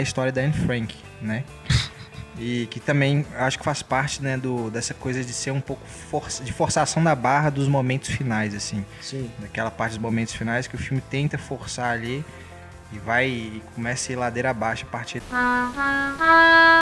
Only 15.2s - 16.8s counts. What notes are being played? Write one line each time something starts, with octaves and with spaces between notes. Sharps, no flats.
B3
C#4
E4